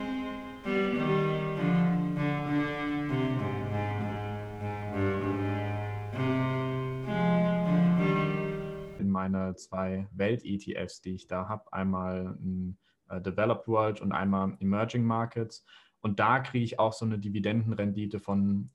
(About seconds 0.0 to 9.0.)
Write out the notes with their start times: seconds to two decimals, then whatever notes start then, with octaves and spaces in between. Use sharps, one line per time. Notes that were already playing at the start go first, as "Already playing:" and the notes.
Already playing: G#3 C4
0.64 G3 B3
0.95 D#3 G3
1.56 D3 F3
2.17 D3
2.48 D3
3.09 C3
3.40 G#2
3.69 G#2
4.01 G#2
4.61 G#2
4.92 G2
5.22 G#2
6.14 C3
7.05 F3 G#3
7.65 D3 F3
7.97 D#3 G3